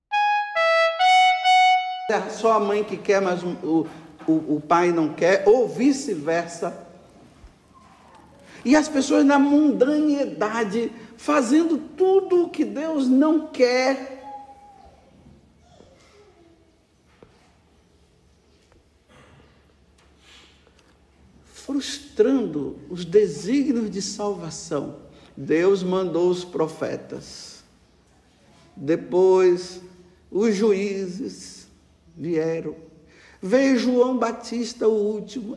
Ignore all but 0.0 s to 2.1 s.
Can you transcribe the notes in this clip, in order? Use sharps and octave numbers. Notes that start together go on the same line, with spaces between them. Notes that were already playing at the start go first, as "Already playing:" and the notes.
G#5
E5
F#5
F#5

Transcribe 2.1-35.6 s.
é só a mãe que quer, mas o, o, o pai não quer, ou vice-versa. E as pessoas na mundanidade, fazendo tudo o que Deus não quer. Frustrando os desígnios de salvação. Deus mandou os profetas. Depois, os juízes vieram Veio João Batista, o último.